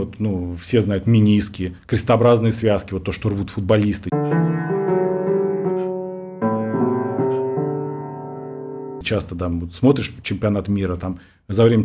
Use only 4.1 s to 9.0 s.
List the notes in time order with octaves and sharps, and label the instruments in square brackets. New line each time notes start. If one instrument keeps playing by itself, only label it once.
[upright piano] D3
E3
G3
F#3
G3
F#3
A2
C3
B2
C3
D3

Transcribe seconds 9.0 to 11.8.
Часто там вот, смотришь чемпионат мира, там за время